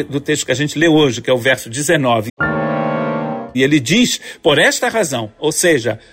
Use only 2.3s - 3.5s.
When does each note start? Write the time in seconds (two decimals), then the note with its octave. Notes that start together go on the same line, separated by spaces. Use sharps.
2.40 G2 C3 D#3 A3 A#3 C#5 F6 A6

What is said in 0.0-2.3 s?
do texto que a gente lê hoje, que é o verso 19.